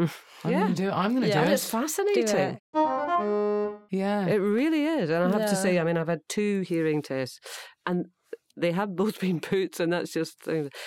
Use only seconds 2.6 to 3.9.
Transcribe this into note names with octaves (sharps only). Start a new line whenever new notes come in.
D#4
C4
D4
F4
G#3